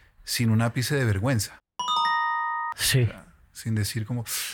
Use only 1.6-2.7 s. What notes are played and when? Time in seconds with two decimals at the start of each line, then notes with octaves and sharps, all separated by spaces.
1.79 B5
1.88 D#6
1.96 A#5
2.05 A#6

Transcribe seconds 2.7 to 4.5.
Sí. O sea, sin decir como,